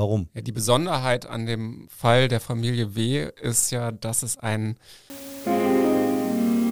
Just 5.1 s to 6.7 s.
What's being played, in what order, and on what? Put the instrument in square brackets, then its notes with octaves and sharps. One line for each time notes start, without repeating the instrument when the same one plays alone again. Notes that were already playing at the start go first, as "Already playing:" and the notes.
Already playing: [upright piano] C#4
[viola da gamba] G#3 C4 [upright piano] F4
[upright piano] G4
D#4
[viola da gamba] G3 A#3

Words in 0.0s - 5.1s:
Warum? Ja, die Besonderheit an dem Fall der Familie W. ist ja, dass es einen